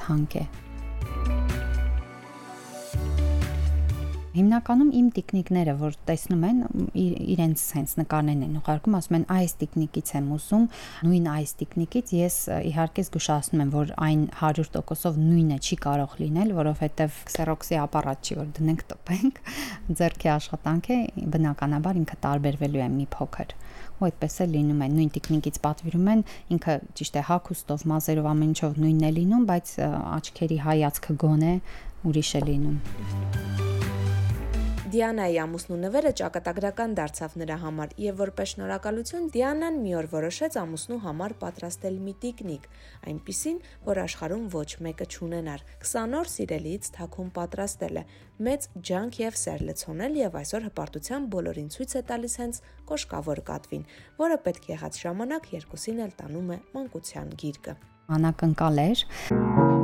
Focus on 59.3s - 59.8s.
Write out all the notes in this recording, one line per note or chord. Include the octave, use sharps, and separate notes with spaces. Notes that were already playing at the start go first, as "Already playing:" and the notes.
Already playing: C#2 B2 A#3
C#3 E3 A#3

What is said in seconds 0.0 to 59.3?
թանկ է Հիմնականում իմ տեխնիկները, որ տեսնում են, իրենց sense նկարներն են ուղարկում, ասում են այս տեխնիկից եմ ուսում, նույն այս տեխնիկից ես իհարկե զգուշացնում եմ, որ այն 100%-ով նույնը չի կարող լինել, որովհետև Xerox-ի ապարատ չի, որ դնենք տպենք, ձեռքի աշխատանք է, բնականաբար ինքը տարբերվելու է մի փոքր ու այդպես է լինում է նույն տեխնիկից պատվիրում են ինքը ճիշտ է հակոստով մազերով ամեն ինչով նույնն է լինում բայց աչքերի հայացքը գոնե ուրիշ է լինում Դիանայի ամուսնու նվերը ճակատագրական դարձավ նրա համար եւ որպես շնորհակալություն Դիանան մի օր որոշեց ամուսնու համար պատրաստել մի տիկնիկ, այնպիսին, որ աշխարհում ոչ մեկը չունենար։ 20 օր սիրելիից թաքուն պատրաստել է, մեծ ջանք եւ սեր լցոնել եւ այսօր հպարտության բոլորին ցույց է տալիս հենց կոշկավոր կատվին, որը պետք եղած ժամանակ երկուսին էլ տանում է մանկության գիրկը անակնկալ էր